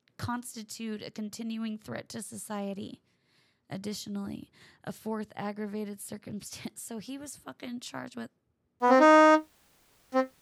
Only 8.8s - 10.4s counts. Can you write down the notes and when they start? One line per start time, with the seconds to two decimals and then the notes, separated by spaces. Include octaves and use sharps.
8.81 B3
8.90 C4
9.00 D#4
10.14 C4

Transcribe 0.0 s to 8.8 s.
constitute a continuing threat to society. Additionally, a fourth aggravated circumstance. So he was fucking charged with